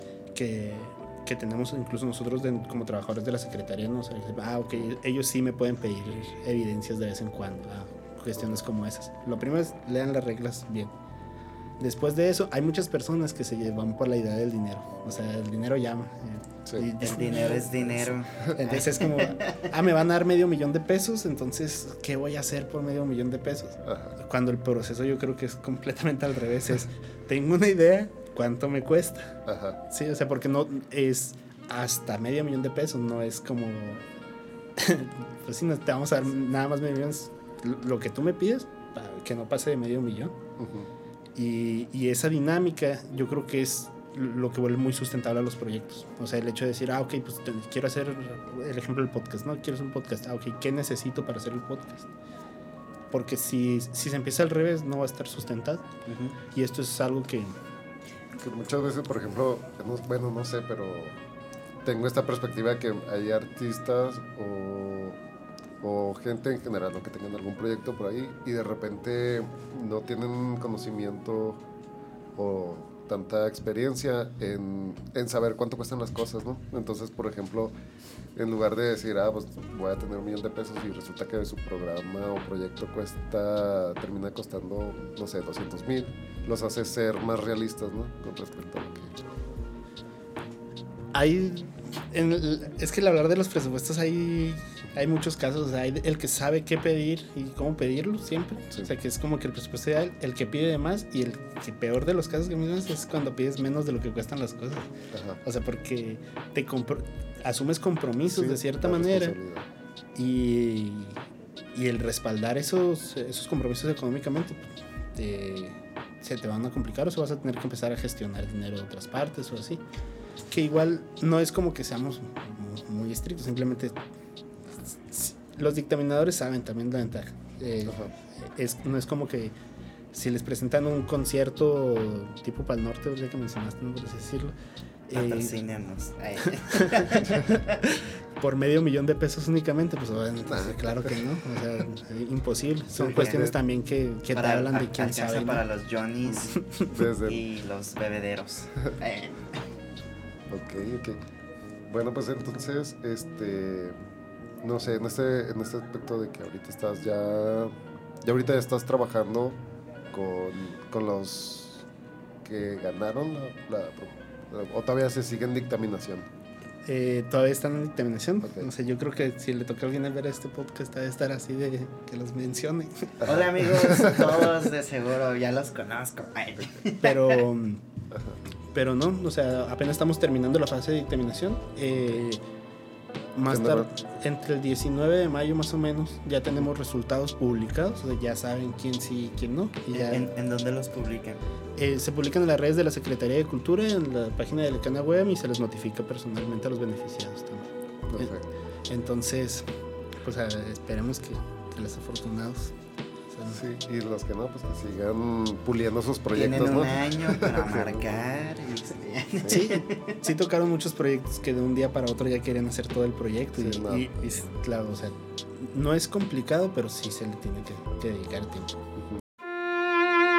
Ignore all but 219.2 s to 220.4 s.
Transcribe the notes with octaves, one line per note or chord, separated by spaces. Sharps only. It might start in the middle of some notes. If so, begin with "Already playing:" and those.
F4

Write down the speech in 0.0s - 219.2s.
que, que tenemos incluso nosotros de- como trabajadores de la Secretaría, ¿no? O sea, ah, ok, ellos sí me pueden pedir evidencias de vez en cuando, ah, cuestiones como esas. Lo primero es lean las reglas bien. Después de eso, hay muchas personas que se van por la idea del dinero. O sea, el dinero llama. eh, Sí. y- El dinero es dinero. entonces es como, ah, me van a dar medio millón de pesos, entonces, ¿qué voy a hacer por medio millón de pesos? Ajá. Cuando el proceso yo creo que es completamente al revés, es, tengo una idea, ¿cuánto me cuesta? Ajá. Sí, o sea, porque no es hasta medio millón de pesos, no es como, pues si no te vamos a dar nada más medio millón, lo que tú me pides, para que no pase de medio millón. Ujú. Y, y esa dinámica yo creo que es lo que vuelve muy sustentable a los proyectos. O sea, el hecho de decir, ah, ok, pues quiero hacer el ejemplo del podcast, ¿no? Quiero hacer un podcast. Ah, ok, ¿qué necesito para hacer el podcast? Porque si, si se empieza al revés, no va a estar sustentado. Ujú. Y esto es algo que... Muchas veces, por ejemplo, no- bueno, no sé, pero tengo esta perspectiva que hay artistas o, o gente en general que tengan algún proyecto por ahí y de repente no tienen conocimiento o tanta experiencia en, en saber cuánto cuestan las cosas, ¿no? Entonces, por ejemplo, en lugar de decir, ah, pues voy a tener un millón de pesos y resulta que su programa o proyecto cuesta, termina costando, no sé, 200 mil, los hace ser más realistas, ¿no? Con respecto a lo que... Hay... en el- es que al hablar de los presupuestos hay, hay muchos casos. o sea, hay el que sabe qué pedir y cómo pedirlo siempre. Sí. O sea, que es como que el presupuesto ideal, el que pide de más y el que peor de los casos que mencionas es cuando pides menos de lo que cuestan las cosas. Ajá. O sea, porque te compro- asumes compromisos Sí, de cierta manera y, y el respaldar esos, esos compromisos económicamente te- se te van a complicar o se vas a tener que empezar a gestionar dinero de otras partes o así. Que igual no es como que seamos mu- muy estrictos, simplemente los dictaminadores saben también la ventaja. Eh, es, no es como que si les presentan un concierto tipo Pal Norte, ya que mencionaste, no por así decirlo, eh, por medio millón de pesos únicamente, pues obviamente, sí, claro que no, o sea, eh, imposible. Son cuestiones también que, que te Para- hablan de quién sabe. ¿no? para los Johnnies Desde y los bebederos. Ok, ok. Bueno, pues entonces, este, no sé, en este, en este aspecto de que ahorita estás ya, ya ahorita ya estás trabajando con, con los que ganaron la, la- la- o todavía se sigue en dictaminación. Eh, todavía están en dictaminación. Ok. No sé, yo creo que si le toca a alguien ver este podcast, debe estar así de que los mencione. Hola amigos, todos de seguro ya los conozco. Ay. Pero, pero no, o sea, apenas estamos terminando la fase de dictaminación. Eh, más ¿Qué tarde, entre el 19 de mayo más o menos, ya tenemos resultados publicados. O sea, ya saben quién sí y quién no. Y ya, ¿En, en dónde los publican? Eh, se publican en las redes de la Secretaría de Cultura, en la página de la Cana Web y se les notifica personalmente a los beneficiados también. Perfecto. Entonces, pues a- esperemos que, que los afortunados. Sí, y los que no, pues que sigan puliendo sus proyectos, Tienen un ¿no? año para marcar. y- Sí, sí tocaron muchos proyectos que de un día para otro ya querían hacer todo el proyecto. y, Sí, no. y- y s- claro, o sea, no es complicado, pero sí se le tiene que, que dedicar tiempo.